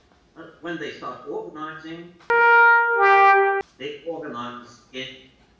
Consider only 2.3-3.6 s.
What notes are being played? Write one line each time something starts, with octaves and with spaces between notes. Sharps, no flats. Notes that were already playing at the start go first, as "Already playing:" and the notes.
Already playing: A#4
G4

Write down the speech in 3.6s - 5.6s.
they organize in,